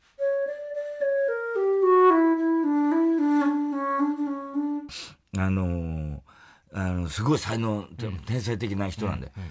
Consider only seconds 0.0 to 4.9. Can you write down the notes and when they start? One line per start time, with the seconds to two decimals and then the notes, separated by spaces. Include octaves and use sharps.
0.19 C#5
0.47 D5
0.74 D5
1.01 C#5
1.28 A#4
1.56 G4
1.83 F#4
2.10 E4
2.37 E4
2.64 D4
2.92 E4
3.18 D4
3.41 C#4
3.46 D4
3.73 C#4
3.99 D4
4.16 D4
4.27 C#4
4.55 D4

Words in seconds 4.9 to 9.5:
あのー、あの、すごい才能、天才的な人なんで。